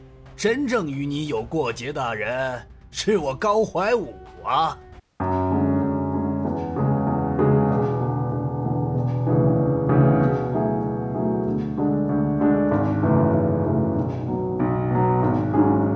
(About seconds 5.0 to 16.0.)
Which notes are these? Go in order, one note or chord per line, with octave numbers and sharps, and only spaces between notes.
F#2
D3 G#3 C#4
F#2
D3 G#3 C#4
E2
C#3 G#3
E2
C#3 G#3
E1
E2 D3
E1
E2 D3
E1
D2 C#3 E3
E1
D2 C#3 E3
B2
F#3 A3 E4 G#4
B2
F#3 A3 E4 G#4
D2
D3 G#3 D4
D2
D3 G#3 D4
G#1
F#2 C#3 E3 A3
G#1
F#2 C#3 E3 A3
B1
B2 F#3
B1
B2 F#3
G#1
G#2 F#3 C#4 G#4